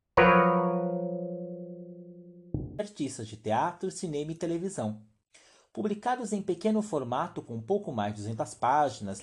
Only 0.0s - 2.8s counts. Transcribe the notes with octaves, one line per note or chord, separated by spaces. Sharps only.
F3 F#3 F#4 A#4 B4 C#5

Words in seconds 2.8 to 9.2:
artistas de teatro, cinema e televisão. Publicados em pequeno formato com pouco mais de 200 páginas,